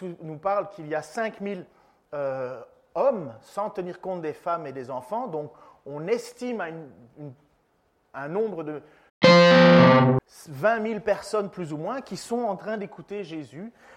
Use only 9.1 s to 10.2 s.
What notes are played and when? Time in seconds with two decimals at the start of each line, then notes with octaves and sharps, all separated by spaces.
9.24 F3 C5
9.51 B3
9.78 C3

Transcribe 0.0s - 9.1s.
nous parle qu'il y a 5000 euh, hommes, sans tenir compte des femmes et des enfants, donc on estime à un nombre de